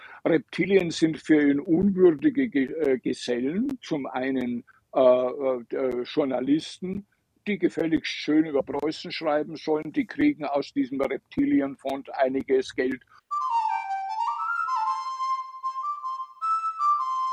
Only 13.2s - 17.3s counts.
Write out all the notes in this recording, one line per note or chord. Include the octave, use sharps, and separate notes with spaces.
D6
C6
A#5
A5
G5
G5
A5
A#5
D6
E6
F6
E6
C6
A5
C6
C6
D6
C6
E6
D6
C6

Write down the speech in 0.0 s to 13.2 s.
Reptilien sind für ihn unwürdige äh, Gesellen, zum einen Journalisten, die gefälligst schön über Preußen schreiben sollen, die kriegen aus diesem Reptilienfonds einiges Geld.